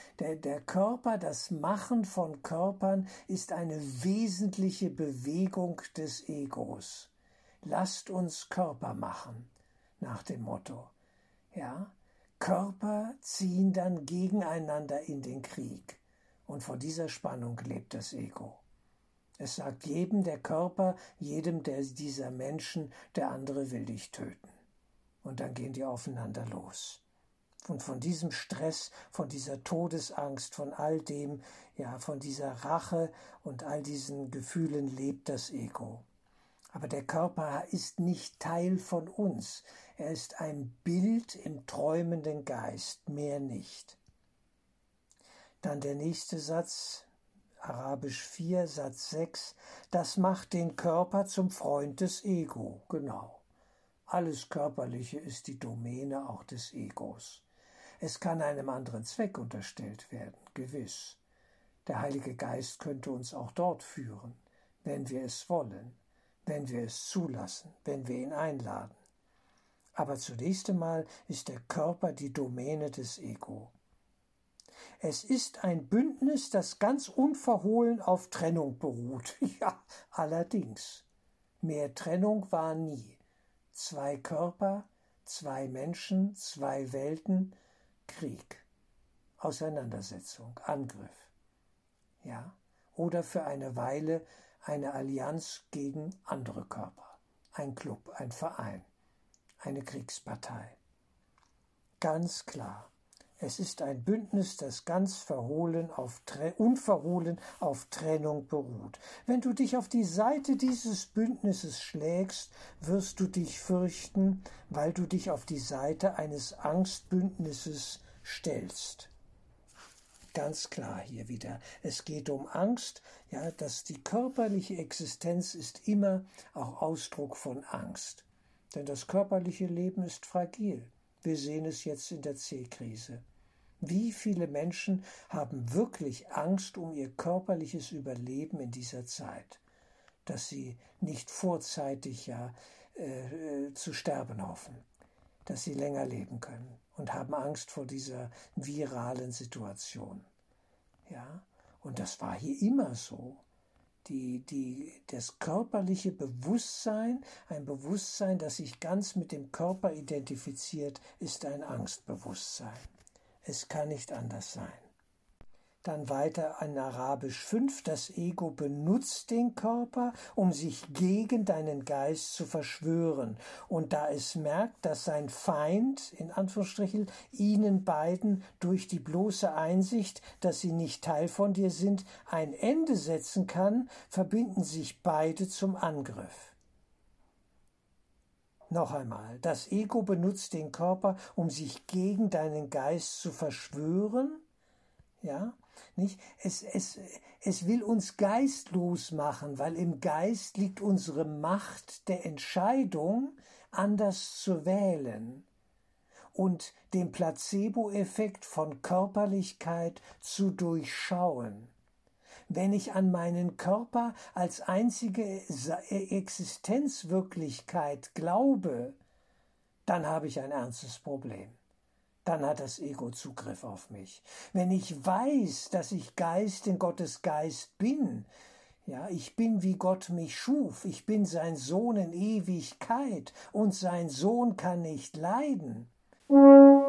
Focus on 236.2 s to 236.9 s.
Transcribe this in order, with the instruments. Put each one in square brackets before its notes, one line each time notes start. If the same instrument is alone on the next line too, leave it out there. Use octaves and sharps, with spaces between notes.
[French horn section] C#4